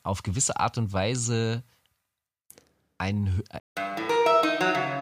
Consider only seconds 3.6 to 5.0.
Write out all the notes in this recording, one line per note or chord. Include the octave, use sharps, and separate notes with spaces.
G2
A2
A#4
E5
D#4
F#3
C#3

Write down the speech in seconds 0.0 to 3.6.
auf gewisse Art und Weise einen,